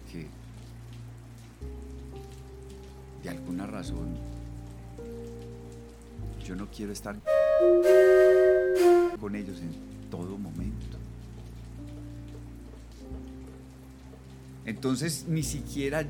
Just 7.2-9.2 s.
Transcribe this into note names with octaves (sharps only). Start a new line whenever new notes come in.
C#5 D#5
F4
F#4 C5 D#5
F4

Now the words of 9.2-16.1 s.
con ellos en todo momento. Entonces ni siquiera